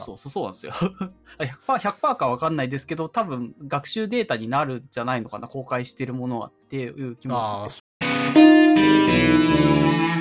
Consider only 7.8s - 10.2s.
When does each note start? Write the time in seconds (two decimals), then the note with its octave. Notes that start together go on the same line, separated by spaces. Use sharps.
8.02 C#3 B3
8.36 D#4 F4
8.77 G#1 G3
9.08 B1 E3
9.49 D2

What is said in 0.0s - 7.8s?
そうそうそう、そうなんですよ。100%、100%かわかんないですけど、多分学習データになるんじゃないのかな、公開してるものはっていう気持ああ、ちで。